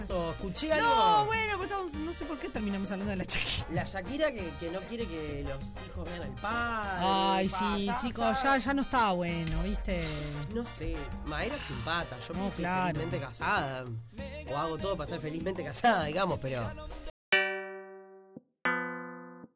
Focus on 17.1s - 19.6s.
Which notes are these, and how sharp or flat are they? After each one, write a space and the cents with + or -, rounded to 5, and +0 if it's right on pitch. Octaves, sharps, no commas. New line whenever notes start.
G3 -25 G4 -45 D5 +0
F3 +0 B3 +15